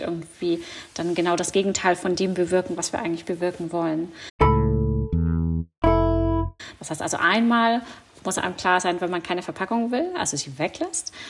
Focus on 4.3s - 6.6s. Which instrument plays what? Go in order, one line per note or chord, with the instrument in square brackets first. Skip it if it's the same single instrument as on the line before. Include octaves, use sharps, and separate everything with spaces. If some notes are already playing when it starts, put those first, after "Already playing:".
[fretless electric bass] C#2 A2 [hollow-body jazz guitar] A4 B5
[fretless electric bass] E2
[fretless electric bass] F1 [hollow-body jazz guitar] E4 A4